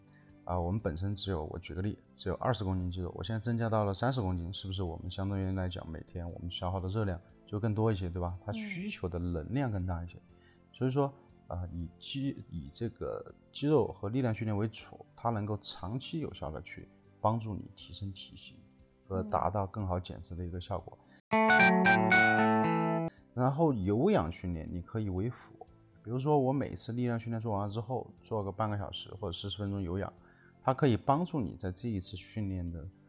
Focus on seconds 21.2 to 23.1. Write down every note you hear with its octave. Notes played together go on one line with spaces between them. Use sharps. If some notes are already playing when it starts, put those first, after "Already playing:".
A3
F#5
F#3 G5
A2 G5
A2 F#5
A3
E3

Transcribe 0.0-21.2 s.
啊，我们本身只有，我举个例，只有二十公斤肌肉，我现在增加到了三十公斤，是不是我们相对于来讲，每天我们消耗的热量就更多一些，对吧？它需求的能量更大一些，所以说啊，以肌以这个肌肉和力量训练为主，它能够长期有效的去帮助你提升体型和达到更好减脂的一个效果。